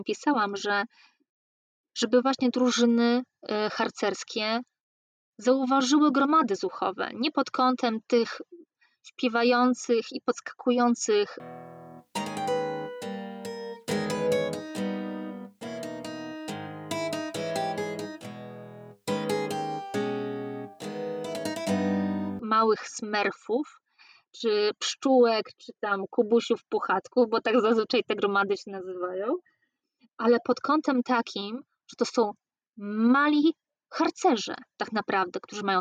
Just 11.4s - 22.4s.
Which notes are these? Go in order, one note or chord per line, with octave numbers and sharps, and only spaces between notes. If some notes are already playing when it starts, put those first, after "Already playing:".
Already playing: E2 B2
D#2 D#3 G#3 C#4 A#5
G#5
G5
B4
A#2 G3 A#3
A#4
E2 D#3 G#3 C#4 A#4
B4
C#5
D#4
A#2 G3 B3
E2 B2 A#3 C#4 E4
D#4
D#4
G#2 D#3 G#3
E4
D#4
G#2 E3 G#3 C#4 E4
G4
G#4
D#4
E2 B2 G#3
D#2 D#3 G#3 C#4 B4
G#4
G4
B2 G#3 C#4
E2 D#3 G#3 B3
E4
C#4
D#4
E4
G2 G3 B3 D#4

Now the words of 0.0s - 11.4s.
pisałam, że żeby właśnie drużyny y, harcerskie zauważyły gromady zuchowe, nie pod kątem tych śpiewających i podskakujących